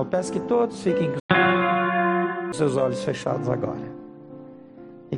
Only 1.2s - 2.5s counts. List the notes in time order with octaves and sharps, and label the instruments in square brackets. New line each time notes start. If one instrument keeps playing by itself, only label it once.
[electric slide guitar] F#3 F4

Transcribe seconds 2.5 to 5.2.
seus olhos fechados agora. E